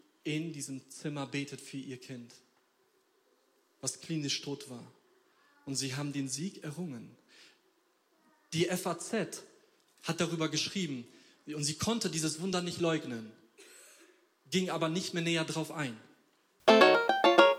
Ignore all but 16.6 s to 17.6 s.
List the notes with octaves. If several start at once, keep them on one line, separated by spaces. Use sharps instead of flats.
A3 C4 A4
D#3 F#4 A4 C#5
A#4
G5
F4 C#5 A5
G#4 A#4 C#5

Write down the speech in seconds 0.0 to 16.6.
in diesem Zimmer betet für ihr Kind, was klinisch tot war. Und sie haben den Sieg errungen. Die FAZ hat darüber geschrieben und sie konnte dieses Wunder nicht leugnen, ging aber nicht mehr näher drauf ein.